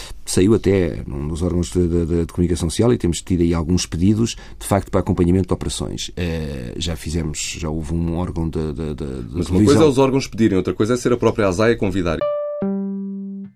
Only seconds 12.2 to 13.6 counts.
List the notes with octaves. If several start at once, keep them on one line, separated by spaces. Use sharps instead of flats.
D5
G3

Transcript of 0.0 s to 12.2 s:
saiu até num dos órgãos de, de, de, comunicação social e temos tido aí alguns pedidos, de facto, para acompanhamento de operações. Uh, já fizemos, já houve um órgão de, de, de Mas uma coisa é os órgãos pedirem, outra coisa é ser a própria ASAI a convidar.